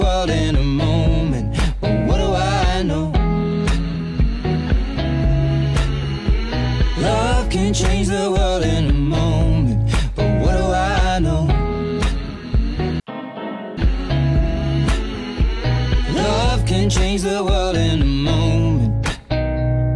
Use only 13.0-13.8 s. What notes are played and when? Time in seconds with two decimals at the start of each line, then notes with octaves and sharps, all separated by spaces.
13.08 A3 C4 D#4
13.37 F#3 G#3 A3 C4 D#4